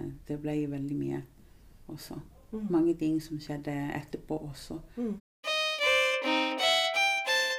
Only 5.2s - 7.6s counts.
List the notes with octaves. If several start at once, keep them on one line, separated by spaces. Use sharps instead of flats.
D#5
C5 D5
C4 D#4
E5 F#5
G5
C5 A5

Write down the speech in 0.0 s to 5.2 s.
det ble veldig mye også. Mm. Mange ting som skjedde etterpå også, Mm.